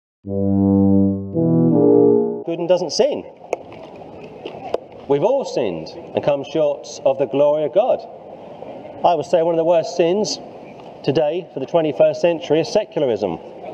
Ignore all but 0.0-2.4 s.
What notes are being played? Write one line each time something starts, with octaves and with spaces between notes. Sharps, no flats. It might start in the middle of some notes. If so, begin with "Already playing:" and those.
G2
B2 E3
A#2 A#3 D4 G#4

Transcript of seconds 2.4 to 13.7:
good and doesn't sin. We've all sinned and come short of the glory of God. I would say one of the worst sins today for the 21st century is secularism,